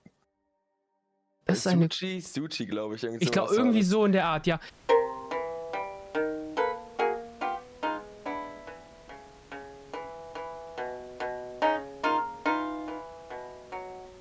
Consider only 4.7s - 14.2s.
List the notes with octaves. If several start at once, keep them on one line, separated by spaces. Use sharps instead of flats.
C3 A#4 C5
E3
G3
D#3
A#3 A4 B4
A#3 F#4 G#4
B3 F4 G4
G#3 D#4 F4
B3 D4 E4
E3
C#3
C#3
E3
E3
B2
B2
C#3 C#4 D#4
A#3 D#4 F4
E3 D#4 F4
E3
B2
F#3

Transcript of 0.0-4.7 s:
Das ist eine Suchi, Suchi, glaube ich. Ich glaube, irgendwie so in der Art, ja.